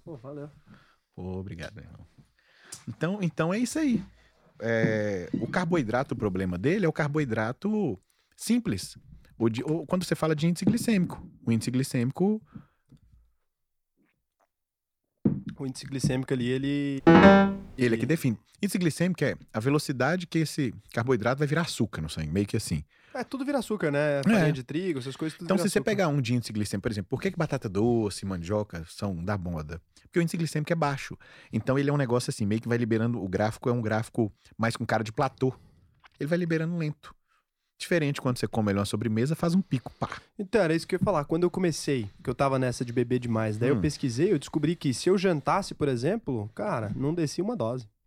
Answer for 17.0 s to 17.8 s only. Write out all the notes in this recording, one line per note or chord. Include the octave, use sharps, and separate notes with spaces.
E3
F#2
G3